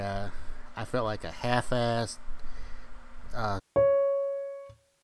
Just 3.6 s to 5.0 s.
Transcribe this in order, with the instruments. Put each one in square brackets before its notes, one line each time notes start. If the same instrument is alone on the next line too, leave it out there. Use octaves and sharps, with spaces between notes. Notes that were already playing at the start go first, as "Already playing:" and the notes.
[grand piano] C#5